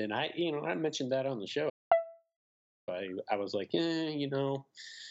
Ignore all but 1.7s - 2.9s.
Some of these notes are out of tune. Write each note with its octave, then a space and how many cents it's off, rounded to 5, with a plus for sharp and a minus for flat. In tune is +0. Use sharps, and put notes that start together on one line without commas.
E5 +10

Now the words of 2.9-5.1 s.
I, I was like, eh, you know,